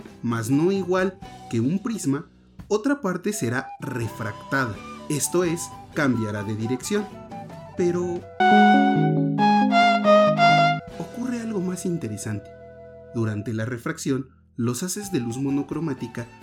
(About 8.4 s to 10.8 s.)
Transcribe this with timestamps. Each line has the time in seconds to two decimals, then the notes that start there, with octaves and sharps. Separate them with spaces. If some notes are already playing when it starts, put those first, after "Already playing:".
Already playing: G#3 F#4 F#5
8.51 G#3
8.74 C#4
8.96 D#3
9.17 C#4
9.39 G#3 G#5
9.61 C4
9.72 F5
9.83 G#3
10.05 G#3 D#5
10.27 D#3
10.39 F5
10.50 D#3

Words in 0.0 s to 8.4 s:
mas no igual que un prisma, otra parte será refractada, esto es, cambiará de dirección. Pero